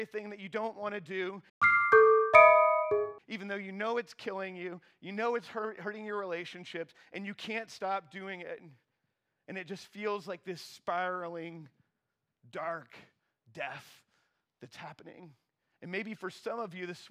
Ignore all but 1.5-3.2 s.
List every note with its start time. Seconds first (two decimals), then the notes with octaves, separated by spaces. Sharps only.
1.62 D6 F6 C7
1.92 A4 C#6 D6 G6
2.34 D#5 E5 B5 D#6 C#7 D7
2.91 G#4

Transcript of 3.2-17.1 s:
even though you know it's killing you, you know it's hurt, hurting your relationships, and you can't stop doing it. And it just feels like this spiraling, dark death that's happening. And maybe for some of you this